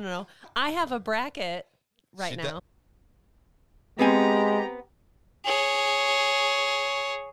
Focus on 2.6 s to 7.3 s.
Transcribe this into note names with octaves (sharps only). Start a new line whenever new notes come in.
G#3 B3 C4 G4 G#5 A#5
G#4 C#5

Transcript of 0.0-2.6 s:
No. No. I have a bracket right She now.